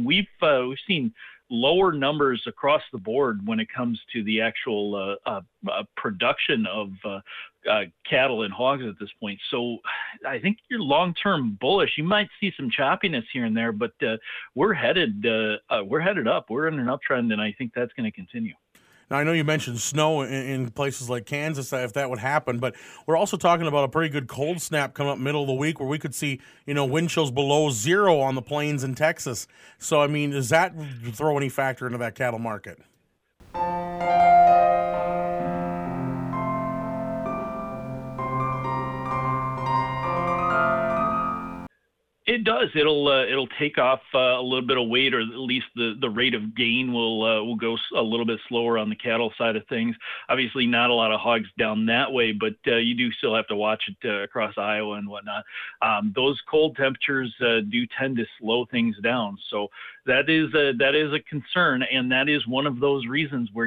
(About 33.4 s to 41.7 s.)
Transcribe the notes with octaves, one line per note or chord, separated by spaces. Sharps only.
F3 A5
F3 F5
G5
F5
F3 D#5
F3
F2
C3
A3 C6
A3
G3 D6
C3
C3 C6
D6
C6
G3 A#5
D6
C3 C6
C3 C6
A#5
C6
F3 D6
C6
D6
D#6
A3 F6
D6
F2 D#6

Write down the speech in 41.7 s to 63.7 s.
It does. It'll uh, it'll take off uh, a little bit of weight, or at least the, the rate of gain will uh, will go a little bit slower on the cattle side of things. Obviously, not a lot of hogs down that way, but uh, you do still have to watch it uh, across Iowa and whatnot. Um, those cold temperatures uh, do tend to slow things down, so that is a, that is a concern, and that is one of those reasons where